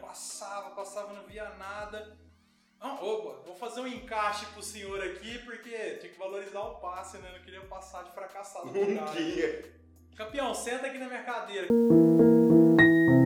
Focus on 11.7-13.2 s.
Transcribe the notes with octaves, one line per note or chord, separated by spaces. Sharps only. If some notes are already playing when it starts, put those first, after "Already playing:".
Already playing: A#3
E3
A#3
E3
E3 A#6
C3